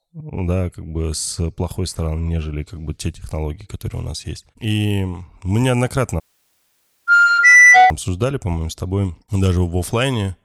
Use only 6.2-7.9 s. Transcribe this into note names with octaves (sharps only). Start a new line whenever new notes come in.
F6
B6
F#5